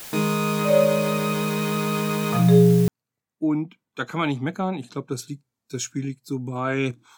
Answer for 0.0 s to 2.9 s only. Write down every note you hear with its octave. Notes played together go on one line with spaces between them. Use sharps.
D#3 G#3 D#6
C#5 D5
B2 F3
G#4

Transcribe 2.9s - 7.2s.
Und da kann man nicht meckern. Ich glaube, das liegt, das Spiel liegt so bei,